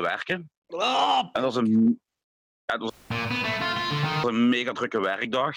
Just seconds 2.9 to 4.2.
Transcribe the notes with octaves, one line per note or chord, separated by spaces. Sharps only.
A#2
B3
A3
F4
F4
D3
D#3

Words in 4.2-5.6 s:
een mega drukke werkdag.